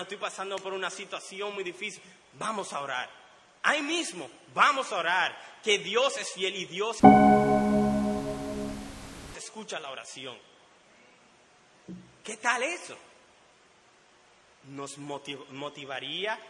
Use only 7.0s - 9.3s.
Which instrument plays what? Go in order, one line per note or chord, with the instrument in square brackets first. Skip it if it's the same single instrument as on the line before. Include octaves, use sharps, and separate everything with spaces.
[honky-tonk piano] C#2 G#3 F#5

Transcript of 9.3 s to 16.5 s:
escucha la oración. ¿Qué tal eso? ¿Nos motivaría